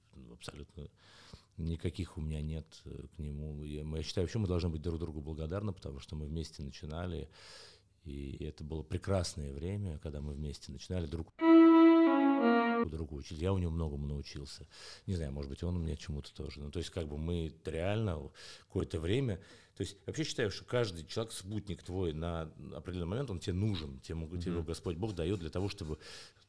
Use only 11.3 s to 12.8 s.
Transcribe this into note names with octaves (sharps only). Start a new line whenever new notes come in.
E4
E4
C#4
A#3